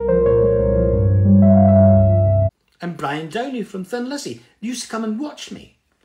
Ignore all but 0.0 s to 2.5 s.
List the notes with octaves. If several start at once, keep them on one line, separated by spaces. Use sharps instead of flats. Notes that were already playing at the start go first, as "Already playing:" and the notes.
Already playing: C2 A#4
F3 C5
A#2 C#5
G#3
C2
F3
G2
G2
G3
G3 E5
G2 F5
E5
G2
C#2
F3
C3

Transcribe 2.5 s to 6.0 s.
and Brian Downey from Thin Lizzy used to come and watch me.